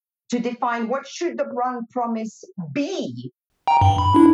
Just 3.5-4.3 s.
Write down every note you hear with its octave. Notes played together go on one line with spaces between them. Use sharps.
G5 A#5
G2
B5
D4 E4